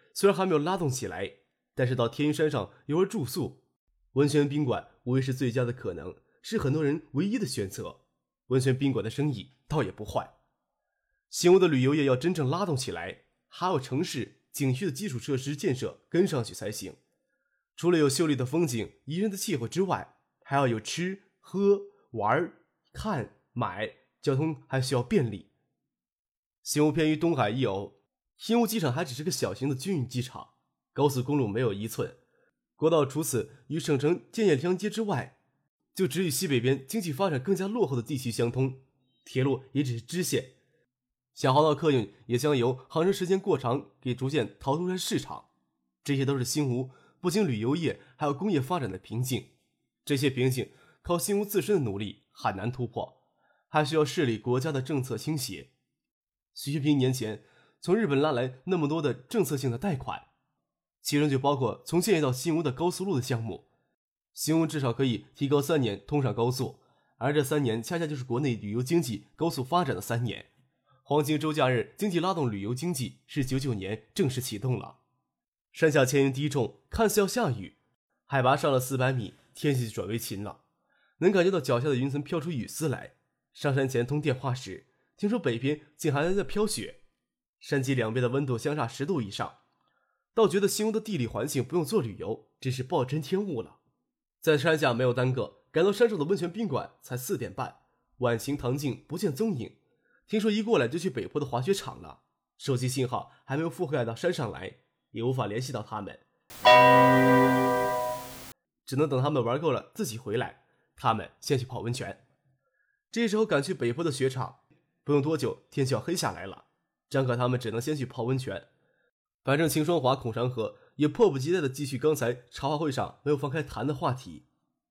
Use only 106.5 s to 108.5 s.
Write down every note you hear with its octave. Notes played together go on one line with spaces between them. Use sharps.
C3 G4 B4 D#5 F#5 B5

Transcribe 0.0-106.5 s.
虽然还没有拉动起来，但是到天云山上游玩住宿，温泉宾馆无疑是最佳的可能，是很多人唯一的选择。温泉宾馆的生意倒也不坏，新屋的旅游业要真正拉动起来，还有城市景区的基础设施建设跟上去才行。除了有秀丽的风景、宜人的气候之外，还要有吃喝玩、看买，交通还需要便利。新屋偏于东海一隅，新屋机场还只是个小型的军用机场，高速公路没有一寸，国道除此与省城建业相接之外。就只与西北边经济发展更加落后的地区相通，铁路也只是支线，小航道客运也将由航程时间过长给逐渐淘汰出市场。这些都是新湖不仅旅游业还有工业发展的瓶颈，这些瓶颈靠新吴自身的努力很难突破，还需要市里国家的政策倾斜。徐学平年前从日本拉来那么多的政策性的贷款，其中就包括从建业到新吴的高速路的项目。新屋至少可以提高三年通上高速，而这三年恰恰就是国内旅游经济高速发展的三年。黄金周假日经济拉动旅游经济是九九年正式启动了。山下千云低重，看似要下雨，海拔上了四百米，天气就转为晴朗，能感觉到脚下的云层飘出雨丝来。上山前通电话时，听说北边竟还在飘雪，山脊两边的温度相差十度以上，倒觉得新屋的地理环境不用做旅游，真是暴殄天物了。在山下没有耽搁，赶到山上的温泉宾馆才四点半。晚晴、唐静不见踪影，听说一过来就去北坡的滑雪场了。手机信号还没有覆盖到山上来，也无法联系到他们，